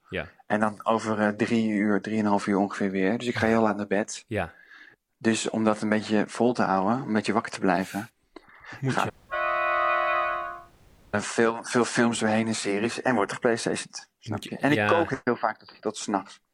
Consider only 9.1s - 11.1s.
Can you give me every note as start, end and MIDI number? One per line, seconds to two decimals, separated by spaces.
9.32 10.63 65
9.32 10.63 73
9.32 10.63 75
9.32 10.63 76
9.32 10.63 78
9.32 10.63 87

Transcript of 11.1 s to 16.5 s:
er veel, veel films doorheen en series en wordt er PlayStation. Snap je- je? En ik ja. kook heel vaak tot, tot s'nachts.